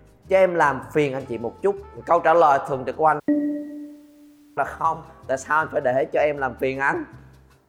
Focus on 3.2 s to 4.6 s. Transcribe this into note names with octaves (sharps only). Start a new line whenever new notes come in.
D4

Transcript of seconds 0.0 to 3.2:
cho em làm phiền anh chị một chút câu trả lời thường trực của anh